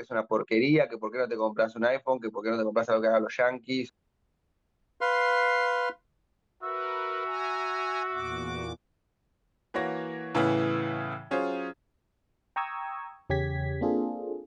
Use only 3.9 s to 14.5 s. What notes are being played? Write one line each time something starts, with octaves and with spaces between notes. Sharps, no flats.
B4 F5 C6
F#4 A#4 B4 E5
G#5 A#5
E2 A#2 D6
E3 A#3 F#4 C#5 A#6
A2 C#3 E3 B3 C#4 E4
F#3 C#4 F4 G#4 C5
G5 A#5 C#6 D#6 E6 G#6
E2 C#3 C#4 G4 G#6 B6
A#3 C4 D4 F4 G#4 A4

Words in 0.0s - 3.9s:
es una porquería, que por qué no te compras un iPhone, que por qué no te compras algo que hagan los yankees